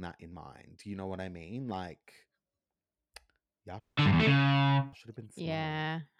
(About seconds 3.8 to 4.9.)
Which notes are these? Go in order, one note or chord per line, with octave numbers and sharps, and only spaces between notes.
D3
G2
E2
A3
C#3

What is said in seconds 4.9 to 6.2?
should have been smart. Yeah.